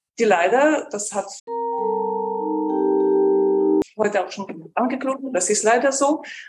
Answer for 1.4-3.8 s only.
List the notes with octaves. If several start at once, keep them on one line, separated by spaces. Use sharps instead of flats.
C4 A#4 A#5
G5
G3 A4 A5
G3
D#4
C4 G4 G5
G3 G4 G5
G3
D#4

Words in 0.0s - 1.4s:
die leider, das hat